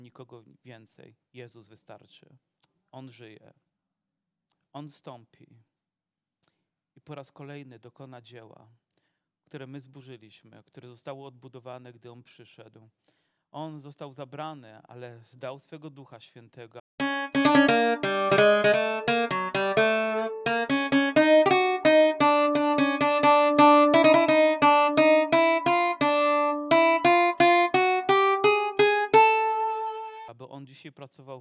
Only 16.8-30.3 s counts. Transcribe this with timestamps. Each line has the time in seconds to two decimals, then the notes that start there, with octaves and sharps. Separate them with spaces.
17.00 C#4
17.35 C#4
17.45 D4
17.55 C#4
17.68 A#3
18.03 G3
18.31 G3
18.38 G#3
18.64 G#3
18.74 A3
19.08 A#3
19.31 F#3
19.55 G3
19.77 A3
20.46 A#3
20.69 C#4
20.92 C#4
21.16 D#4
21.46 G4
21.51 F#4
21.85 D#4
22.20 D4
22.55 D4
22.78 C#4
23.01 D4
23.23 D4
23.58 D4
23.94 E4
24.04 D#4
24.14 E4
24.28 D#4
24.62 D4
24.97 D#4
25.32 E4
25.66 F4
26.01 D4
26.71 E4
27.05 F4
27.40 F4
27.74 F#4
28.09 G4
28.44 G#4
28.79 G#4
29.14 A4